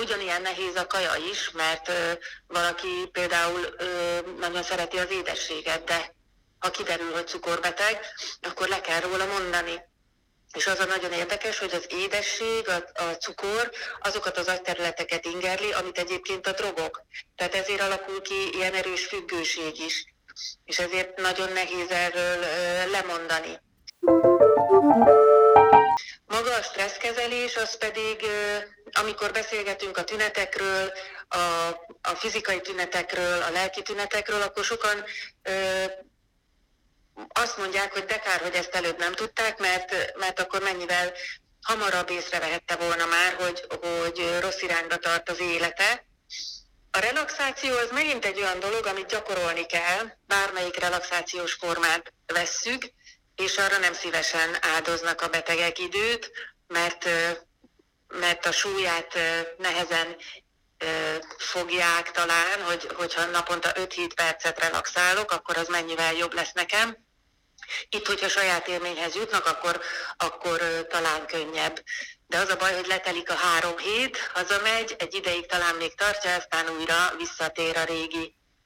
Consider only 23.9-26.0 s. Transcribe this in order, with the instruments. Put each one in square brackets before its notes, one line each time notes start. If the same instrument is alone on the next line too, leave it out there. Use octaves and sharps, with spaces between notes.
[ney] F4
[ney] E4 [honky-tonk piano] C5 E5
[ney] F4 [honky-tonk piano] C5 E5
[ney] A4 [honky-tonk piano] A#4 D5
[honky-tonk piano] F5 A5
[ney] G4
[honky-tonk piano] F5 A5
[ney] D4
[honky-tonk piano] E5 G5
[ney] A#3
[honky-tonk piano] G5
[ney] A4 [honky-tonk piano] D5 F5
[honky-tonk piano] G5 A#5
G5 A#5